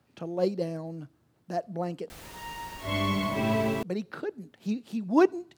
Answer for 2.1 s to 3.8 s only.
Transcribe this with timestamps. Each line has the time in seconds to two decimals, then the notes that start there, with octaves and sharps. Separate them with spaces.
2.28 A#5
2.84 G#1 G2 D4 E5 C6 C#6
3.31 A2 C#3 A3 E4 G4 E5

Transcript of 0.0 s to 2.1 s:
to lay down that blanket.